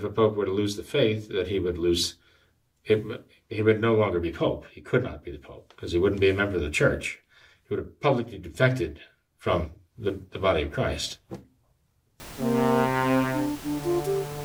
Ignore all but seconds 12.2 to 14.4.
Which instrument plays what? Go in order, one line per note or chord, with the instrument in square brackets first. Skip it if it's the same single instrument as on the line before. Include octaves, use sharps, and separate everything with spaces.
[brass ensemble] C3 [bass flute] A#3
[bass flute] C4
D4
[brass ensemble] D3 [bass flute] D4
[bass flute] F4
G4